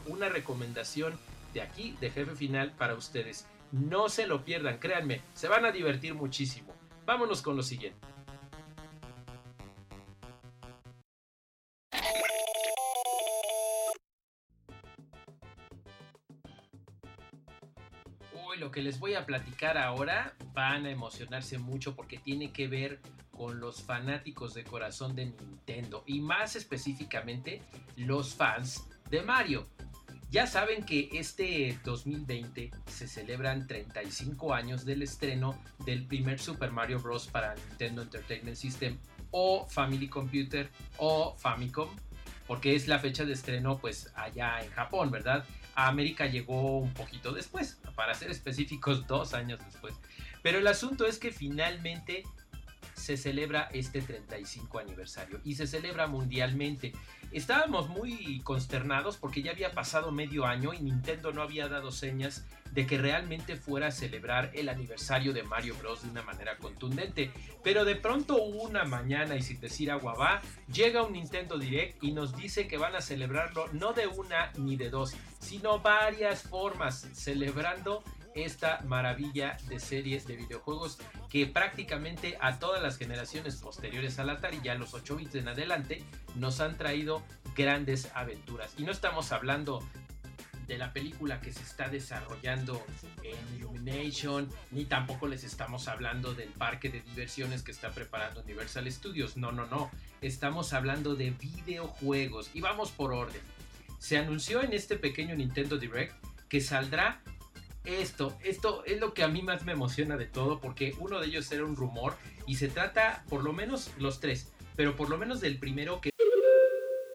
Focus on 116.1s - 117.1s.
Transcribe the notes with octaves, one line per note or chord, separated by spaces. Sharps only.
A#4
G#4
B4
G4
C5